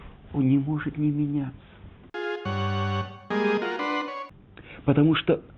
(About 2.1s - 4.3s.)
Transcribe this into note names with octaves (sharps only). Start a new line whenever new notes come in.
F4 G#4
G2 C#5 F#5
G3 G#3 A#3 G#4 D#5
F4 F#4 A#4
D4 B4 F#5 C6
C#5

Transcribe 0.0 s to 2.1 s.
он не может не меняться.